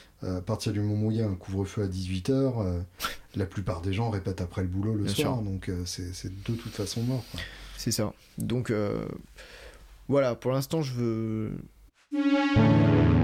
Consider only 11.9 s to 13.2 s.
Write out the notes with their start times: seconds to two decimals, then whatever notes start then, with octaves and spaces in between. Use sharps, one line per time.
12.12 C#4 D4
12.56 E2 A2 D3 A3